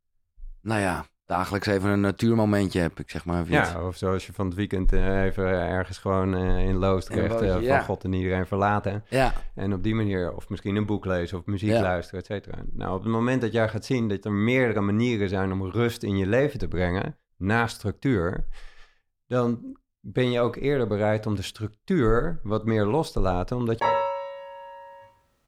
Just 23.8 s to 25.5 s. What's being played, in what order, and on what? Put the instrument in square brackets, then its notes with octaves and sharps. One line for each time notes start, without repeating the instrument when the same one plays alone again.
[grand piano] C#5 A#5 B5 E6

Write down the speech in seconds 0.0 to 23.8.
nou ja, dagelijks even een natuurmomentje heb, ik zeg maar. Ja, of zoals je van het weekend eh, even ergens gewoon uh, in Loost krijgt van God en iedereen verlaten. Ja. En op die manier, of misschien een boek lezen of muziek luisteren, et cetera. Nou, op het moment dat jij gaat zien dat er meerdere manieren zijn om rust in je leven te brengen, naast structuur, dan ben je ook eerder bereid om de structuur wat meer los te laten, omdat